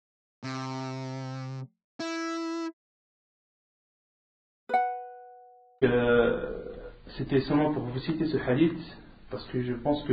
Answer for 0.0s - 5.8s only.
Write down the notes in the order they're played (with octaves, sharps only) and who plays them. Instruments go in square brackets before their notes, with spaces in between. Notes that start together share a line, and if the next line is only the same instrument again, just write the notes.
[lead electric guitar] C3
E4
[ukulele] B4 F#5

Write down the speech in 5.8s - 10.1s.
euh, c'était seulement pour vous citer ce hadith, parce que je pense que